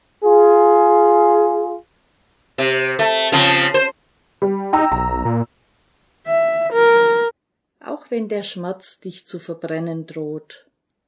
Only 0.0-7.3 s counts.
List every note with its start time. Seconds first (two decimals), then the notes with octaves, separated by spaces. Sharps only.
0.24 F4 G#4
2.58 C3
2.99 A3
3.32 C#3 F3 C4
3.74 C5
4.42 G3
4.73 D#4 G5 A#5 E6
4.92 B1 A#5
5.25 A#2
6.27 E5
6.72 A#4